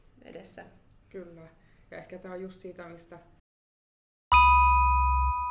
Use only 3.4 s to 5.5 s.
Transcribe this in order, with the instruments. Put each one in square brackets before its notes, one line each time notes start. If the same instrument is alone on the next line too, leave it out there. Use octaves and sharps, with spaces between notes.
[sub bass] C2 [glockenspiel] B5 D#6 D#7